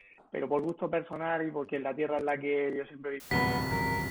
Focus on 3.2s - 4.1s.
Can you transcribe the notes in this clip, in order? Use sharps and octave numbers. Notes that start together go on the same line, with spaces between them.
D1 C2 G#2 F3 F#3 B3 B5 B6
G#1 F#2 F3 A#4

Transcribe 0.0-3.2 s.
pero por gusto personal y porque en la tierra en la que yo siempre he